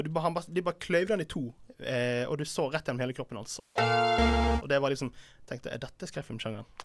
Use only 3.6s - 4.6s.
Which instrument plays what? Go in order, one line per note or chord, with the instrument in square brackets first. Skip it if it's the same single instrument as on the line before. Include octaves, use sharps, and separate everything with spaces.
[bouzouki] A#2 A4 [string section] F5
[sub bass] C#2 [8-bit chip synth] A#3